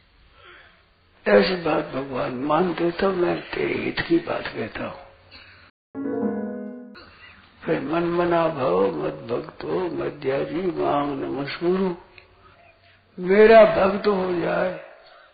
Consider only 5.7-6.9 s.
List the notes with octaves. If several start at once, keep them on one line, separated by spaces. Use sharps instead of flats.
C#4
B3
A#3
G#3 B3